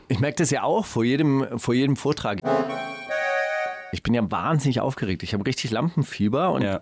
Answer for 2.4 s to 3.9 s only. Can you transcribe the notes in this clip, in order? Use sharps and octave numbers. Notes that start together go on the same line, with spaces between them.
C#3 E3 A3 B3 C4
G5 C#6
C#5 D#5 F#5 G5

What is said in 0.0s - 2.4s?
Ich merke das ja auch vor jedem, vor jedem Vortrag.